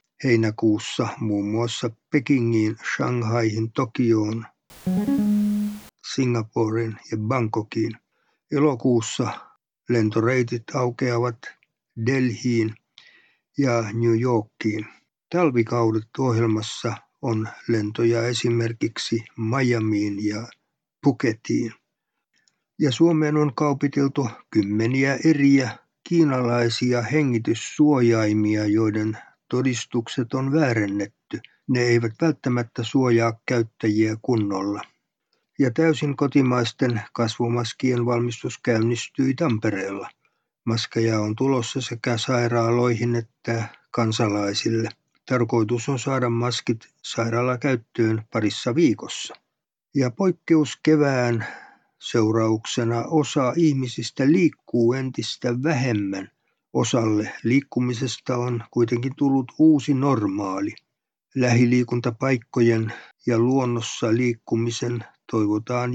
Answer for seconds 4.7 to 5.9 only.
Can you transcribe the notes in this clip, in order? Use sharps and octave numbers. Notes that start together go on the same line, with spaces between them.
F#3
G#3
C#4
G#3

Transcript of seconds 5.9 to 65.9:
Singaporeen ja Bangkokiin. Elokuussa lentoreitit aukeavat Delhiin ja New Yorkiin. Talvikaudet ohjelmassa on lentoja esimerkiksi Miamiin ja Phukettiin. Ja Suomeen on kaupiteltu kymmeniä eriä kiinalaisia hengityssuojaimia, joiden todistukset on väärennetty. Ne eivät välttämättä suojaa käyttäjiä kunnolla. Ja täysin kotimaisten kasvomaskien valmistus käynnistyi Tampereella. Maskeja on tulossa sekä sairaaloihin että kansalaisille. Tarkoitus on saada maskit sairaalakäyttöön parissa viikossa. Ja poikkeus kevään Seurauksena osa ihmisistä liikkuu entistä vähemmän. Osalle liikkumisesta on kuitenkin tullut uusi normaali. Lähiliikuntapaikkojen ja luonnossa liikkumisen toivotaan